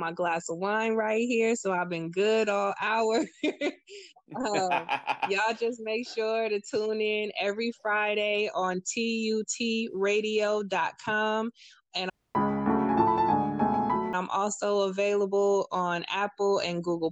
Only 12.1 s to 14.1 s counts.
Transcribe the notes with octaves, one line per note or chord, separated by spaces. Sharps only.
C#2 C#3 G#3 B5
D2 C#3 F#3 A3
G#5
A2 F3 A3 A5
B5
A5
D2 D3 G#3 G#5
C#2 B2 A3 G#5
G#5
F#3 A3 B5